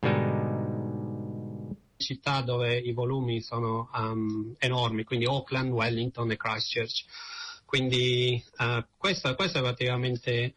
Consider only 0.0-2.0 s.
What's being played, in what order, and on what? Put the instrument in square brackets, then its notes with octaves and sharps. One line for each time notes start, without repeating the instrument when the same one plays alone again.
[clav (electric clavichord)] G#2 B2 D3 G3 G#3 D#4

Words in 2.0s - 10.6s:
città dove i volumi sono um, enormi, quindi Auckland, Wellington e Christchurch. Quindi uh, questo, questo, è praticamente